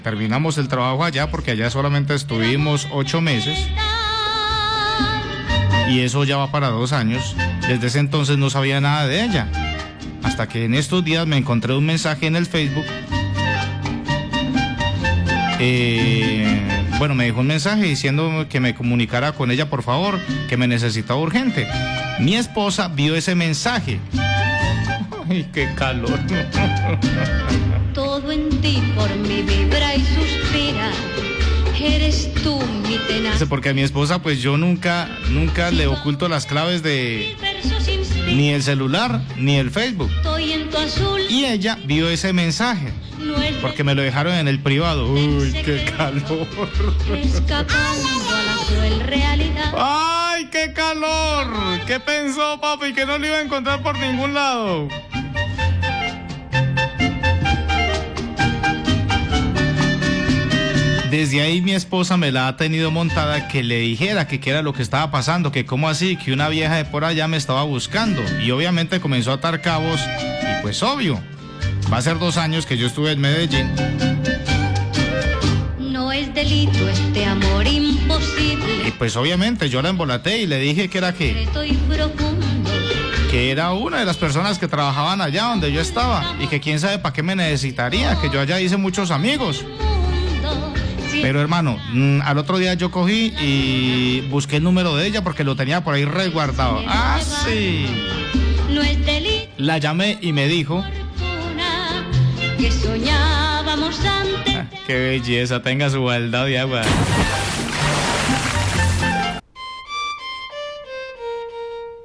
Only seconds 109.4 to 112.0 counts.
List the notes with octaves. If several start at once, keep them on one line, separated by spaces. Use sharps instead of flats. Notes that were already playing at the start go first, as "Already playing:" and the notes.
C6
D6
C6
D5
C5
A#4
A#4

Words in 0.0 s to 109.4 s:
terminamos el trabajo allá, porque allá solamente estuvimos ocho meses. Y eso ya va para dos años. Desde ese entonces no sabía nada de ella. Hasta que en estos días me encontré un mensaje en el Facebook. Eh, bueno, me dejó un mensaje diciendo que me comunicara con ella, por favor, que me necesitaba urgente. Mi esposa vio ese mensaje. Ay, qué calor. todo en ti por mi vibra y suspira. Eres tú mi tenaz. Porque a mi esposa, pues yo nunca, nunca le oculto las claves de ni el celular ni el Facebook. Y ella vio ese mensaje. Porque me lo dejaron en el privado. Uy, qué calor. ¡Ay, qué calor! ¿Qué pensó, papi? Que no lo iba a encontrar por ningún lado. Desde ahí mi esposa me la ha tenido montada que le dijera que qué era lo que estaba pasando, que cómo así, que una vieja de por allá me estaba buscando. Y obviamente comenzó a atar cabos y pues obvio, va a ser dos años que yo estuve en Medellín. No es delito este amor imposible. Y pues obviamente yo la embolaté y le dije que era que... Que era una de las personas que trabajaban allá donde yo estaba y que quién sabe para qué me necesitaría, que yo allá hice muchos amigos. Pero hermano, mm, al otro día yo cogí y busqué el número de ella porque lo tenía por ahí resguardado. Ah, sí. La llamé y me dijo que soñábamos antes. Ah, qué belleza, tenga su baldado de agua.